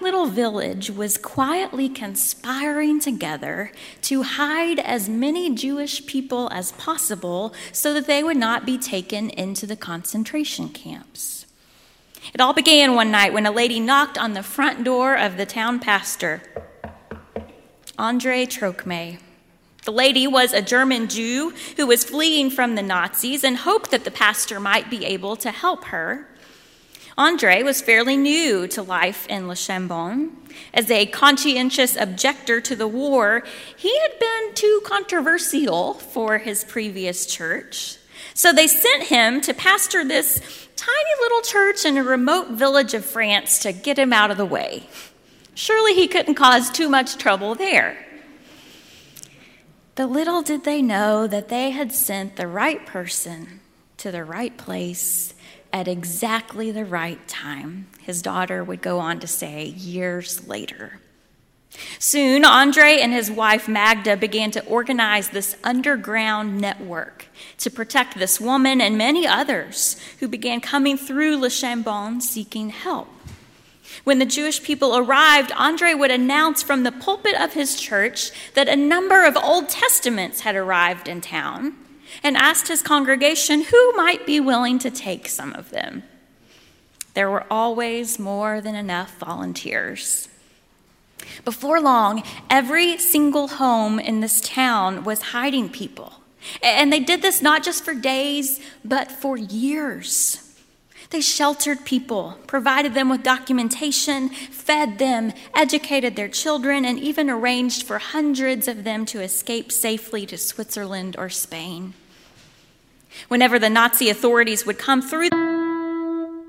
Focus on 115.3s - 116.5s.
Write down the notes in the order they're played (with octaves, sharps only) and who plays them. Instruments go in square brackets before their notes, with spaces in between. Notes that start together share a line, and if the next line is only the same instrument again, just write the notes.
[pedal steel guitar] E4